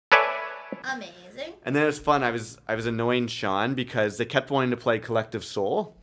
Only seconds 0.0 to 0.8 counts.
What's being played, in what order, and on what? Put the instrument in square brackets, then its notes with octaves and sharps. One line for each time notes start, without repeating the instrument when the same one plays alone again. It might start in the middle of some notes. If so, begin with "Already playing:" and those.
[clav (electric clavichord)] A4 B4 C#5 D5 E5 G#5